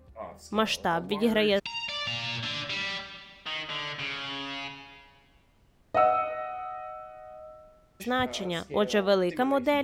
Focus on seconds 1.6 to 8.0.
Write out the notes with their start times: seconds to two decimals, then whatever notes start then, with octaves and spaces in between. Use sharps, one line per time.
1.66 A#5
1.89 D5
2.07 A#2 A#5
2.43 D3
2.70 G3
3.47 D#3
3.70 D3
3.99 C#3
5.94 D#5 F#5 E6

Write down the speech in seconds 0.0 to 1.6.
Масштаб відіграє